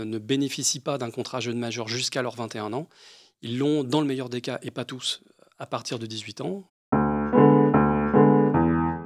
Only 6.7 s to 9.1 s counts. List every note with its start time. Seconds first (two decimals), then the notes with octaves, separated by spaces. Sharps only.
6.92 D2
7.33 D3 G#3 B3
7.74 D2
8.13 D3 G#3 B3
8.54 E2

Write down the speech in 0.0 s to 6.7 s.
ne bénéficient pas d'un contrat jeune majeur jusqu'à leurs 21 ans. Ils l'ont, dans le meilleur des cas, et pas tous, à partir de 18 ans.